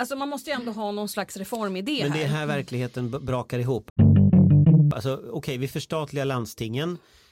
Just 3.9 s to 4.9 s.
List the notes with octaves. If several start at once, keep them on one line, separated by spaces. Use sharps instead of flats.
G2 D3 A3
G3
G2 D3 F#3
D3
D3 E3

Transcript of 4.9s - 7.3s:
Alltså, Okej, vi förstatligar landstingen.